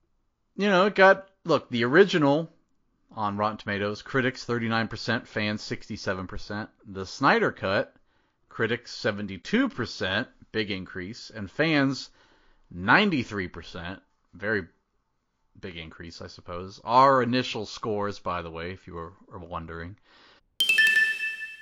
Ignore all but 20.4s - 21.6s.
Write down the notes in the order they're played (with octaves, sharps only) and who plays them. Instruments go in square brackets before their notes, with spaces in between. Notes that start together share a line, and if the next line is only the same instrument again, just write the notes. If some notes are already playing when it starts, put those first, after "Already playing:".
[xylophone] G7
E7
A6
E7
A6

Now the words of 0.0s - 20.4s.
you know, it got look the original on Rotten Tomatoes, critics 39%, fans 67%. The Snyder cut, critics 72%, big increase, and fans 93%, very big increase, I suppose. Our initial scores, by the way, if you were, were wondering.